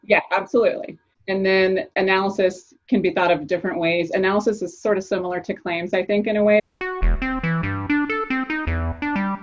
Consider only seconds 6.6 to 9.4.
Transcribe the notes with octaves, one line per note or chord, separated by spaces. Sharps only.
F#4
E1
C4
E3
G2
D4
A4
C4
D#4
E2
D4
G3